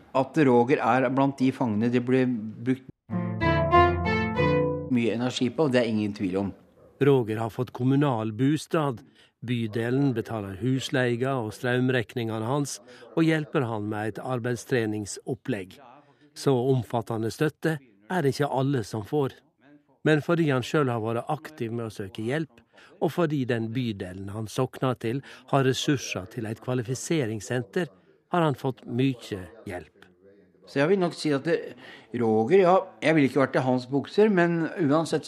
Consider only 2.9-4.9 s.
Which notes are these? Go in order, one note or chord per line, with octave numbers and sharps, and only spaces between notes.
A2 F3
E2 D3 F3 E4
F2 E3 F4
A2 F3 A4
F2 D3 F3 B4